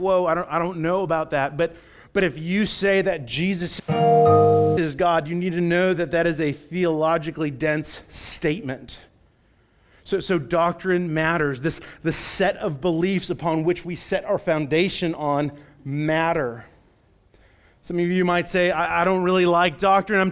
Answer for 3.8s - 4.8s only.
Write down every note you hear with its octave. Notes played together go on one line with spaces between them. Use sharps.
D#3 G3 A#3
G#2 D#6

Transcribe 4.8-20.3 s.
is God, you need to know that that is a theologically dense statement. So, so doctrine matters. This, the set of beliefs upon which we set our foundation on matter. Some of you might say, I, I don't really like doctrine, I'm